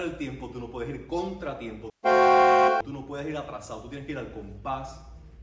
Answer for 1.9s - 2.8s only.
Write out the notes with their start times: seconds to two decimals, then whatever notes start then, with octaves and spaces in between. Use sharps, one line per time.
2.05 A3 F#4 C5 F5 G5